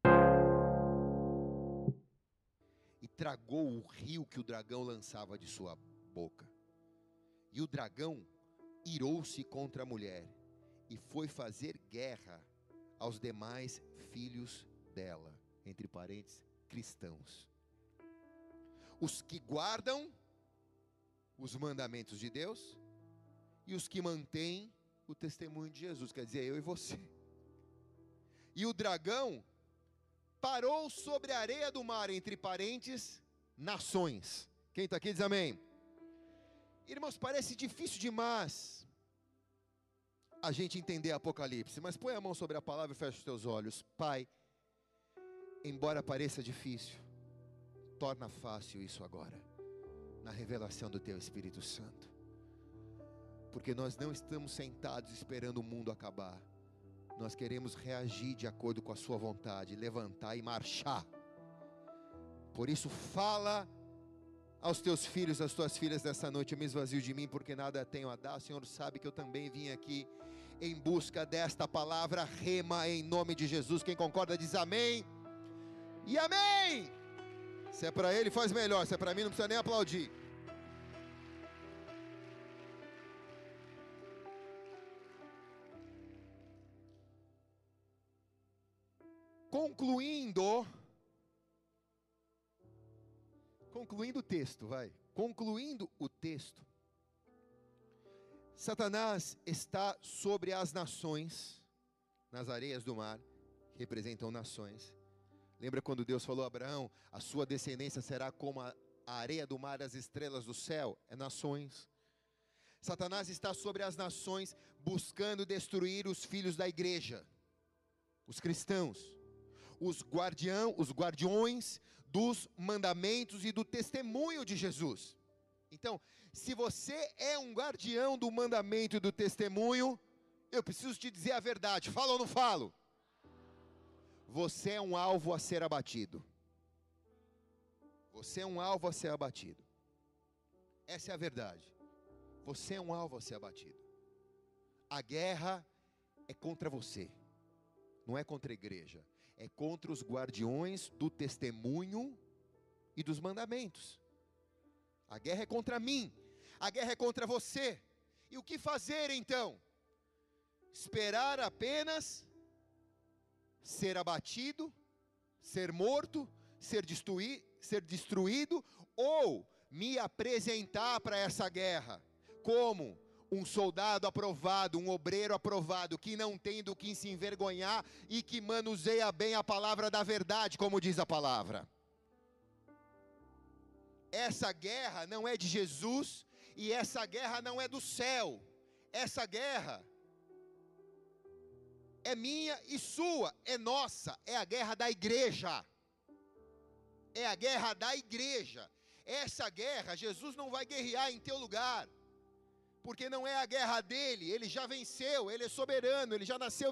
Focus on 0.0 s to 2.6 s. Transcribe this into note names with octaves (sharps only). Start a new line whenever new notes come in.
C#2 F3 G#4 C5 G#5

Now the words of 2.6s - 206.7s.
e tragou o rio que o dragão lançava de sua boca. E o dragão irou-se contra a mulher e foi fazer guerra aos demais filhos dela, entre parênteses, cristãos. Os que guardam os mandamentos de Deus e os que mantêm o testemunho de Jesus, quer dizer, eu e você. E o dragão parou sobre a areia do mar, entre parentes, nações. Quem está aqui diz amém. Irmãos, parece difícil demais a gente entender Apocalipse, mas põe a mão sobre a palavra e fecha os teus olhos. Pai, embora pareça difícil, torna fácil isso agora, na revelação do Teu Espírito Santo, porque nós não estamos sentados esperando o mundo acabar nós queremos reagir de acordo com a Sua vontade, levantar e marchar. Por isso, fala aos teus filhos, às tuas filhas nessa noite, eu me esvazio de mim, porque nada tenho a dar. O Senhor sabe que eu também vim aqui em busca desta palavra rema em nome de Jesus. Quem concorda diz amém. E amém. Se é para ele, faz melhor. Se é para mim, não precisa nem aplaudir. Concluindo, concluindo o texto, vai. Concluindo o texto. Satanás está sobre as nações, nas areias do mar, que representam nações. Lembra quando Deus falou a Abraão: a sua descendência será como a areia do mar, as estrelas do céu? É nações. Satanás está sobre as nações, buscando destruir os filhos da igreja, os cristãos, os guardião, os guardiões dos mandamentos e do testemunho de Jesus. Então, se você é um guardião do mandamento e do testemunho, eu preciso te dizer a verdade, falo ou não falo? Você é um alvo a ser abatido. Você é um alvo a ser abatido. Essa é a verdade. Você é um alvo a ser abatido. A guerra é contra você, não é contra a igreja, é contra os guardiões do testemunho e dos mandamentos. A guerra é contra mim, a guerra é contra você. E o que fazer então? Esperar apenas ser abatido, ser morto, ser, destruí ser destruído, ou me apresentar para essa guerra como um soldado aprovado, um obreiro aprovado, que não tem do que se envergonhar e que manuseia bem a palavra da verdade, como diz a palavra. Essa guerra não é de Jesus e essa guerra não é do céu. Essa guerra é minha e sua, é nossa, é a guerra da igreja. É a guerra da igreja. Essa guerra, Jesus não vai guerrear em teu lugar, porque não é a guerra dele, ele já venceu, ele é soberano, ele já nasceu